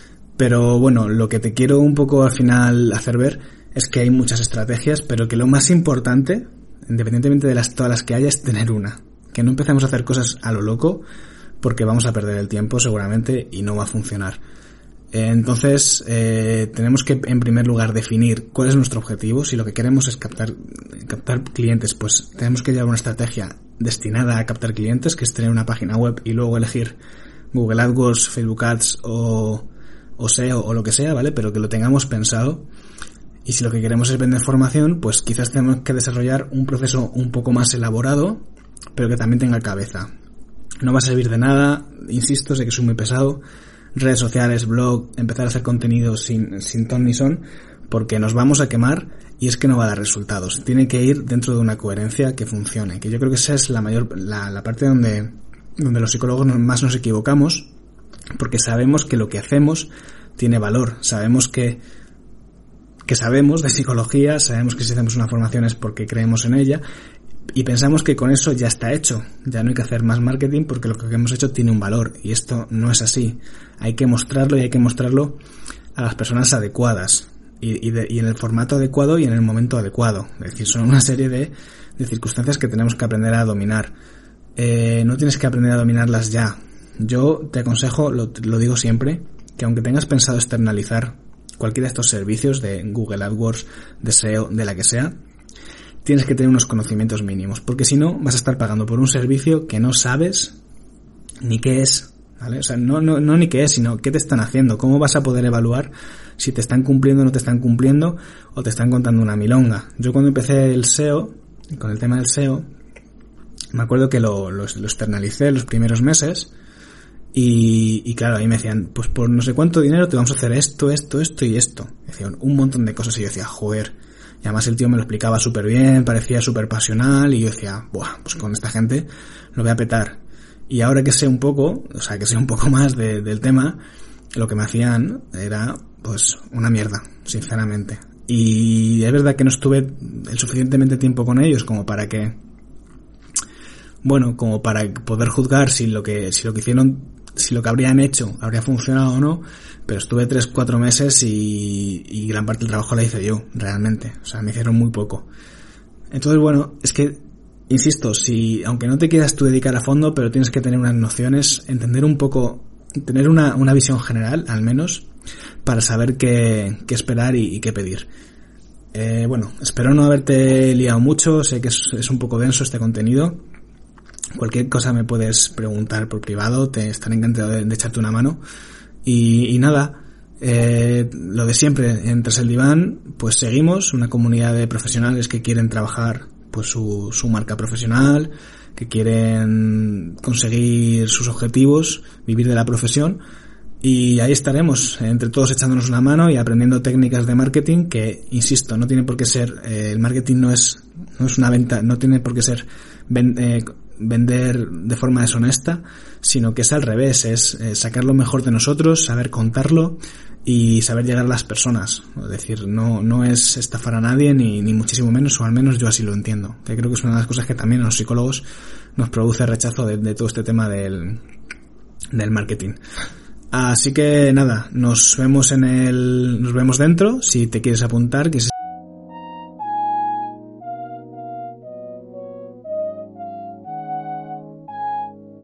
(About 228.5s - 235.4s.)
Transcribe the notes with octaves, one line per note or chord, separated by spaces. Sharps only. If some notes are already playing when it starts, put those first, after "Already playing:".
Already playing: F#5
F2 F3 B3 D#4
A#5
A#2 G#3 D#4 G#5
B2 A#3 D#4 F5
F5
A#2 F#3 B3 D#5
C#5
G#2 F#3 C#4 D#5
F5
D#3 G#3 C#4 F#5
G#2 D#3 G#3 C#4 G#5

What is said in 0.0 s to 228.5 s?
pero bueno, lo que te quiero un poco al final hacer ver es que hay muchas estrategias, pero que lo más importante, independientemente de las, todas las que haya, es tener una. Que no empecemos a hacer cosas a lo loco, porque vamos a perder el tiempo seguramente y no va a funcionar. Entonces, eh, tenemos que, en primer lugar, definir cuál es nuestro objetivo. Si lo que queremos es captar, captar clientes, pues tenemos que llevar una estrategia destinada a captar clientes, que es tener una página web y luego elegir Google AdWords, Facebook Ads o, o SEO o lo que sea, ¿vale? Pero que lo tengamos pensado. Y si lo que queremos es vender formación, pues quizás tenemos que desarrollar un proceso un poco más elaborado, pero que también tenga cabeza. No va a servir de nada, insisto, sé que soy muy pesado, redes sociales, blog, empezar a hacer contenido sin, sin ton ni son, porque nos vamos a quemar y es que no va a dar resultados. Tiene que ir dentro de una coherencia que funcione, que yo creo que esa es la mayor, la, la parte donde, donde los psicólogos más nos equivocamos, porque sabemos que lo que hacemos tiene valor, sabemos que que sabemos de psicología, sabemos que si hacemos una formación es porque creemos en ella y pensamos que con eso ya está hecho, ya no hay que hacer más marketing porque lo que hemos hecho tiene un valor y esto no es así. Hay que mostrarlo y hay que mostrarlo a las personas adecuadas y, en el formato adecuado y en el momento adecuado. Es decir, son una serie de, circunstancias que tenemos que aprender a dominar. Eh, no tienes que aprender a dominarlas ya. Yo te aconsejo, lo, lo digo siempre, que aunque tengas pensado externalizar cualquiera de estos servicios de Google AdWords, de SEO, de la que sea, tienes que tener unos conocimientos mínimos, porque si no vas a estar pagando por un servicio que no sabes ni qué es, ¿vale? O sea, no, no, ni qué es, sino qué te están haciendo, cómo vas a poder evaluar si te están cumpliendo o no te están cumpliendo, o te están contando una milonga. Yo cuando empecé el SEO, con el tema del SEO, me acuerdo que lo, lo, externalicé los primeros meses, y, claro, ahí me decían, pues por no sé cuánto dinero te vamos a hacer esto, esto, esto y esto. Decían un montón de cosas y yo decía, joder, y además el tío me lo explicaba súper bien, parecía súper pasional y yo decía, buah, pues con esta gente lo voy a petar. Y ahora que sé un poco, o sea, que sé un poco más del tema, lo que me hacían era, pues, una mierda, sinceramente. Y es verdad que no estuve el suficientemente tiempo con ellos como para que, bueno, como para poder juzgar si lo que, si lo que hicieron si lo que habrían hecho habría funcionado o no, pero estuve tres, cuatro meses y, gran parte del trabajo la hice yo, realmente. O sea, me hicieron muy poco. Entonces, bueno, es que insisto, si, aunque no te quieras tú dedicar a fondo, pero tienes que tener unas nociones, entender un poco, tener una, una visión general, al menos, para saber qué, qué esperar y, qué pedir. Eh, bueno, espero no haberte liado mucho, sé que es, un poco denso este contenido. Cualquier cosa me puedes preguntar por privado, te estaré encantado de, echarte una mano. Y, y nada, eh, lo de siempre, en Tras el Diván, pues seguimos, una comunidad de profesionales que quieren trabajar pues su, su marca profesional, que quieren conseguir sus objetivos, vivir de la profesión, y ahí estaremos, entre todos echándonos una mano y aprendiendo técnicas de marketing que, insisto, no tiene por qué ser, eh, el marketing no es, no es una venta, no tiene por qué ser ven, eh, vender de forma deshonesta, sino que es al revés, es eh, sacar lo mejor de nosotros, saber contarlo y saber llegar a las personas. Es decir, no, no es estafar a nadie ni, ni muchísimo menos, o al menos yo así lo entiendo. Que creo que es una de las cosas que también a los psicólogos nos produce rechazo de, de todo este tema del, del marketing. Así que nada, nos vemos en el, nos vemos dentro, si te quieres apuntar, quieres